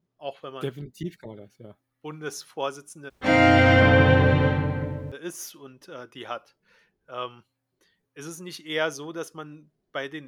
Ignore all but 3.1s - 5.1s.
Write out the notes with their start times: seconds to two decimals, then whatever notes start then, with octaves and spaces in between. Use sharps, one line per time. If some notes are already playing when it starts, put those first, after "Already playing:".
3.24 F#1 B2 D#3 C4 D#4 F5
3.82 D3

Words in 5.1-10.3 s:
ist und äh, die hat. Ähm, ist es nicht eher so, dass man bei den